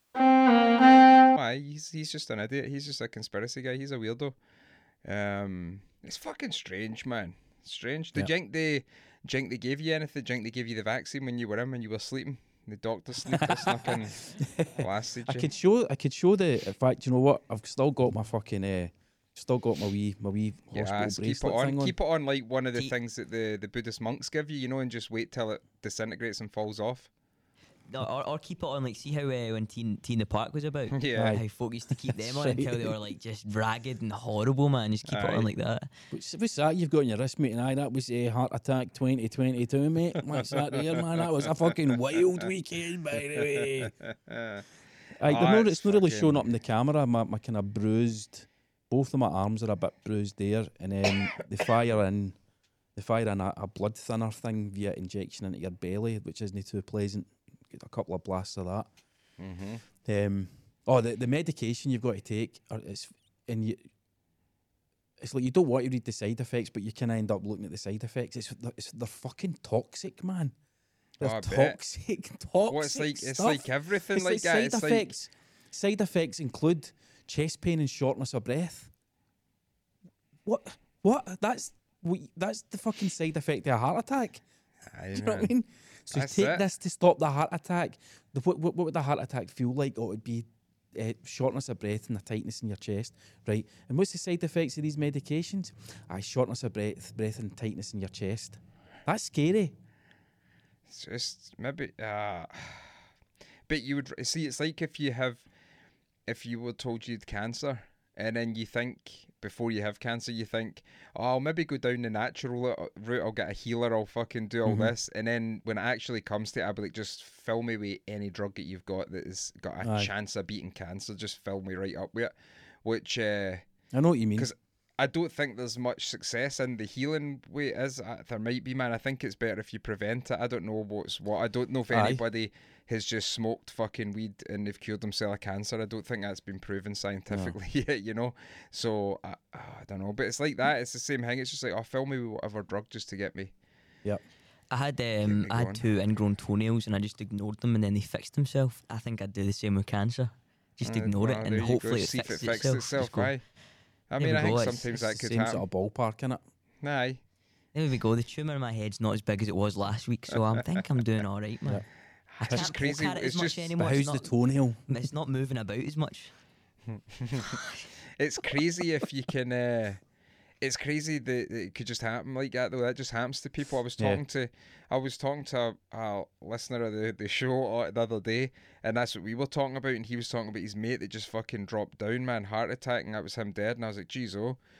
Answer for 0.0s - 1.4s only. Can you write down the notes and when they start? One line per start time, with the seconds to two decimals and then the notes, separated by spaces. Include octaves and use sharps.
0.17 C4
0.48 A#3
0.81 C4